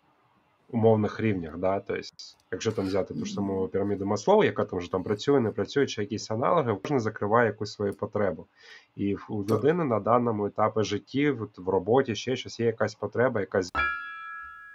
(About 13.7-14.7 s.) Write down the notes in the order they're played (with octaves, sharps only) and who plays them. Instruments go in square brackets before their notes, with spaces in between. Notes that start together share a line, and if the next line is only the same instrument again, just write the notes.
[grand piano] E6 F6 G#6 D7